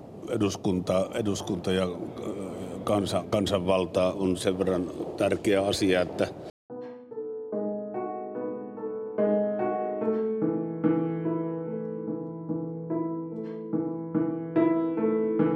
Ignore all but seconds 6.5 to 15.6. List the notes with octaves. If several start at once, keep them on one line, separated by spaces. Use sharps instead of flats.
B3
A4
G#3
F#4
B3
A4
G#3
F#4
A3
E3
E3
E4
A3
E3
E3
E4
A3
E3
E3
E4
A3
E3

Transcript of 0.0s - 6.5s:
eduskunta, eduskunta ja kansa, kansanvalta on sen verran tärkeä asia, että